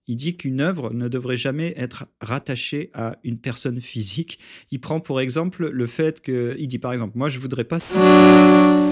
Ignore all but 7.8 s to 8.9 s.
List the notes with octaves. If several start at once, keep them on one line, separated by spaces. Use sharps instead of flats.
F#3 D4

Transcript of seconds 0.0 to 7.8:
Il dit qu'une œuvre ne devrait jamais être rattachée à une personne physique. Il prend pour exemple le fait que, il dit par exemple, moi, je voudrais pas